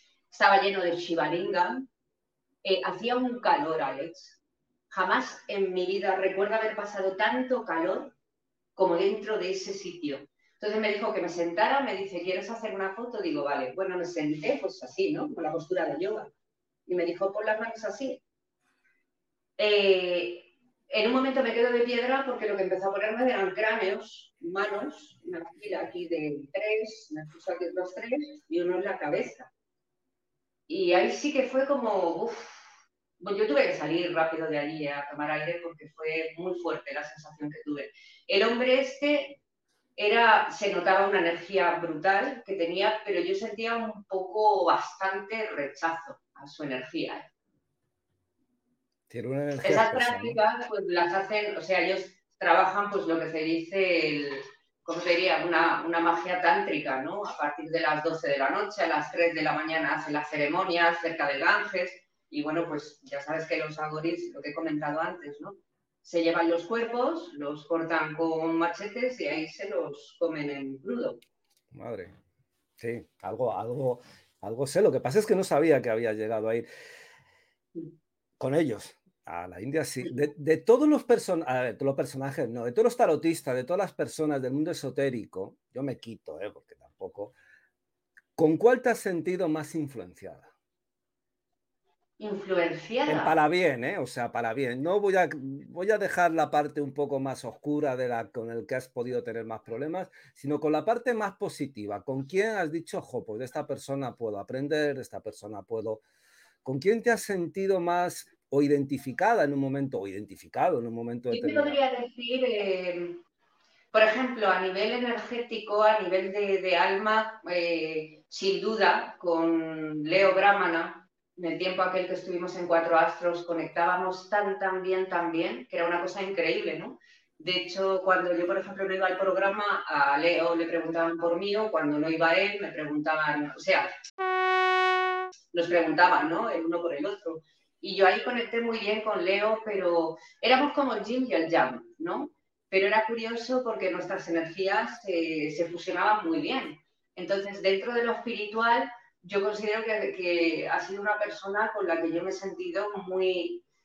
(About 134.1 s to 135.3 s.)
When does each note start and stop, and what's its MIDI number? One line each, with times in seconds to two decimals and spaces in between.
134.20 135.27 66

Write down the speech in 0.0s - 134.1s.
Estaba lleno de Shivalingam. Eh, hacía un calor, Alex. Jamás en mi vida recuerdo haber pasado tanto calor como dentro de ese sitio. Entonces me dijo que me sentara, me dice, ¿quieres hacer una foto? Digo, vale. Bueno, me senté, pues así, ¿no? Con la postura de yoga. Y me dijo, pon las manos así. Eh, en un momento me quedo de piedra porque lo que empezó a ponerme eran cráneos humanos, una fila aquí de tres, me puso aquí los tres y uno en la cabeza. Y ahí sí que fue como, uff, bueno, yo tuve que salir rápido de allí a tomar aire porque fue muy fuerte la sensación que tuve. El hombre este era, se notaba una energía brutal que tenía, pero yo sentía un poco bastante rechazo a su energía. Esas prácticas pues las hacen, o sea, ellos trabajan pues lo que se dice el, ¿cómo sería? Una, una, magia tántrica, ¿no? A partir de las 12 de la noche, a las 3 de la mañana hacen las ceremonias cerca del Ganges Y bueno, pues ya sabes que los agoris, lo que he comentado antes, ¿no? Se llevan los cuerpos, los cortan con machetes y ahí se los comen en crudo. Madre. Sí, algo, algo, algo sé. Lo que pasa es que no sabía que había llegado a ir con ellos. A la India sí. De, todos los, los personajes, no, de todos los tarotistas, de todas las personas del mundo esotérico, yo me quito, ¿eh? porque tampoco. ¿Con cuál te has sentido más influenciada? Influenciada. Para bien, ¿eh? O sea, para bien. No voy a, voy a dejar la parte un poco más oscura de la con el que has podido tener más problemas, sino con la parte más positiva. ¿Con quién has dicho, jo, pues de esta persona puedo aprender, de esta persona puedo... ¿Con quién te has sentido más o identificada en un momento, o identificado en un momento Yo te podría decir, eh, por ejemplo, a nivel energético, a nivel de, alma, eh, sin duda, con Leo Brahmana, en el tiempo aquel que estuvimos en Cuatro Astros, conectábamos tan, tan bien, tan bien, que era una cosa increíble, ¿no? De hecho, cuando yo, por ejemplo, no iba al programa, a Leo le preguntaban por mí, o cuando no iba él, me preguntaban, o sea,